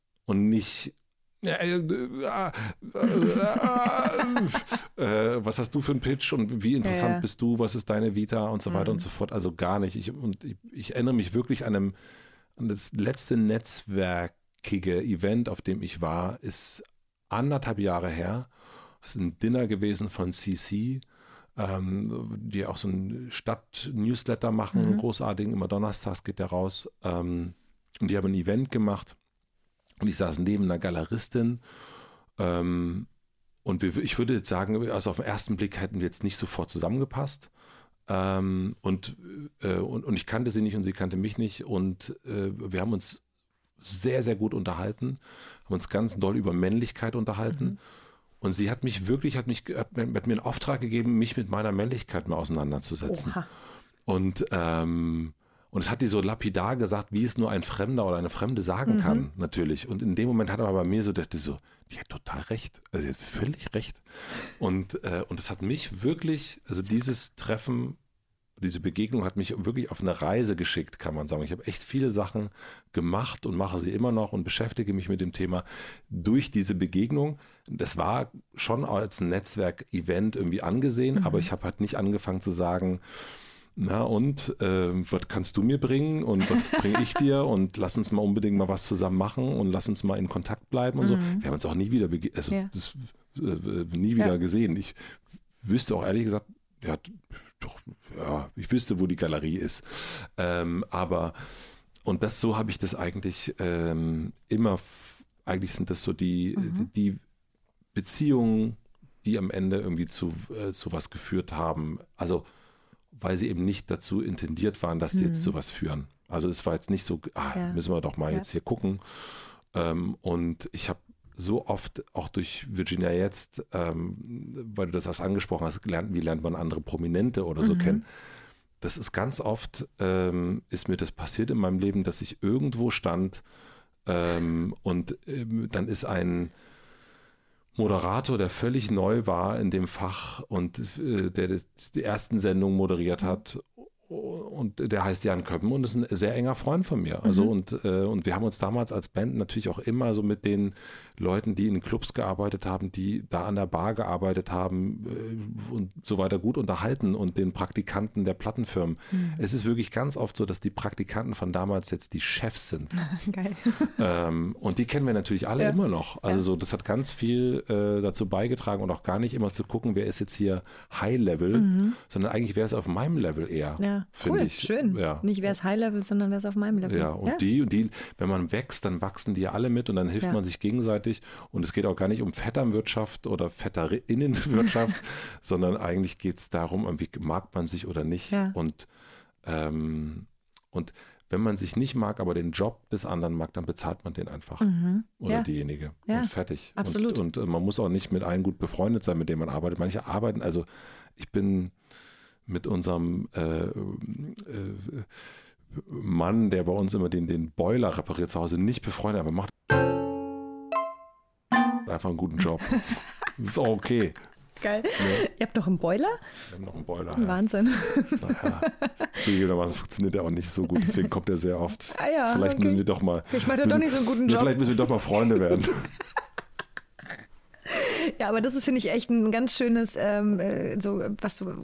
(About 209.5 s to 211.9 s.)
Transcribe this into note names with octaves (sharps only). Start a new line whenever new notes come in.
F2 C3 C#4 A4 G6
E5 C6
A#3 B3 F#5 G5 C6 A6